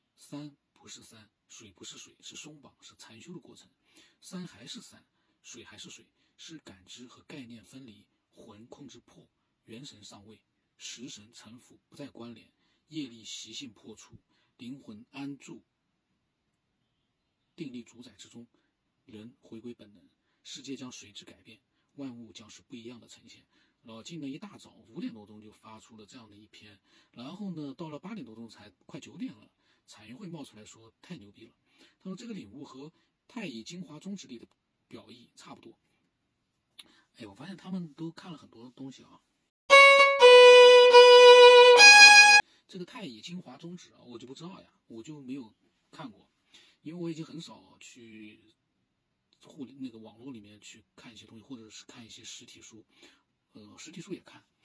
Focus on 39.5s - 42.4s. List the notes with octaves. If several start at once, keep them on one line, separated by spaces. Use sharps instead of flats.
C#5
B4
B4
G#5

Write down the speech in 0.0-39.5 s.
三不是山，水不是水，是松绑，是禅修的过程。山还是山，水还是水，是感知和概念分离，魂控制破，元神上位，食神臣服，不再关联。业力习性破除，灵魂安住定力主宰之中，人回归本能，世界将随之改变，万物将是不一样的呈现。老金呢，一大早五点多钟就发出了这样的一篇，然后呢，到了八点多钟才快九点了，彩云会冒出来说太牛逼了。他说这个领悟和太乙精华宗旨里的表意差不多。哎，我发现他们都看了很多东西啊，